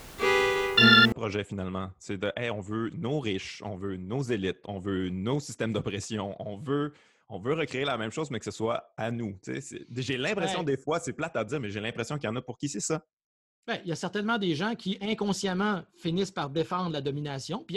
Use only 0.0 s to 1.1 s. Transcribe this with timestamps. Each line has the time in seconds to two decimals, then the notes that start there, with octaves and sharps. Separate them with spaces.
0.19 G4 G#4 B4
0.78 A#2 A3 F6 A6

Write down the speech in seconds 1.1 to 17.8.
projet finalement? C'est de, hey, on veut nos riches, on veut nos élites, on veut nos systèmes d'oppression, on veut, on veut recréer la même chose, mais que ce soit à nous. J'ai l'impression des fois, c'est plate à dire, mais j'ai l'impression qu'il y en a pour qui c'est ça. Ben, il y a certainement des gens qui inconsciemment finissent par défendre la domination, puis